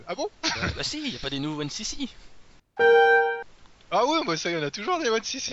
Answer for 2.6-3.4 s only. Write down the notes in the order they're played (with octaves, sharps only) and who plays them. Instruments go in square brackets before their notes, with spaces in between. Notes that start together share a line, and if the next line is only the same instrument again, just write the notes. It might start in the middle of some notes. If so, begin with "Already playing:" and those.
[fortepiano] A#4 [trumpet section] G5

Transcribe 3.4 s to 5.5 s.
Ah ouais, moi ça y en a toujours des One CC.